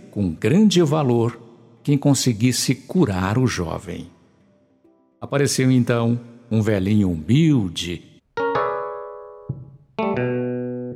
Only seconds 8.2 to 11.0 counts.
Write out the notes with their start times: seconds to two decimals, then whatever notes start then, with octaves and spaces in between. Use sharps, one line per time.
8.37 C#4 A#4
8.55 G#4 B4 C#5 D5 E5
9.99 G3 A3
10.17 B2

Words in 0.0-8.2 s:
com grande valor quem conseguisse curar o jovem. Apareceu então um velhinho humilde